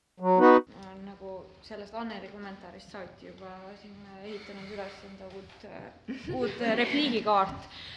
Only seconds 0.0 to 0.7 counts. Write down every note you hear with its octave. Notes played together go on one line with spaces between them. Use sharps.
F#3
B3 D#4 F#4 B4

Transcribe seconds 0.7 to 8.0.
nagu sellest Anneli kommentaarist saati juba siin ehitanud üles enda uut, uut repliigikaart,